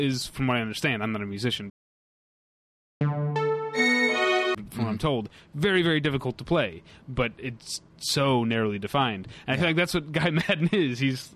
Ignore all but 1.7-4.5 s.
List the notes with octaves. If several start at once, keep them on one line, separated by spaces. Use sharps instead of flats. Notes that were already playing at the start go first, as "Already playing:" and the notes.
D3
A4
B3 A#6 C#7
F#4 D#5